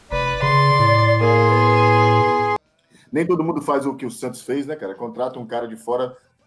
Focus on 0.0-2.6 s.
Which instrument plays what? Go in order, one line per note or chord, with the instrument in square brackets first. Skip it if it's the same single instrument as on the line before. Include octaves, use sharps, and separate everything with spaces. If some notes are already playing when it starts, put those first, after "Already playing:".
[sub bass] F1 [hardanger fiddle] B4 [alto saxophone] D5
[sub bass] C#3 [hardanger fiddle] C6
[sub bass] A2
[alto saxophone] A#3 [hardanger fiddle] G#4 C6
[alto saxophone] B3